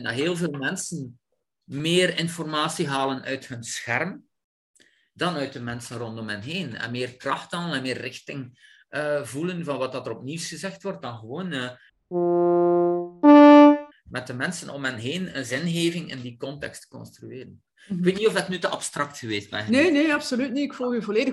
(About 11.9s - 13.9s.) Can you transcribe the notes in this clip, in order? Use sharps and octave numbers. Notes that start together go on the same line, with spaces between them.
F3
D4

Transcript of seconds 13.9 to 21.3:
met de mensen om hen heen een zingeving in die context te construeren. Ik weet niet of dat nu te abstract geweest is. Nee, nee, absoluut niet. Ik volg u volledig.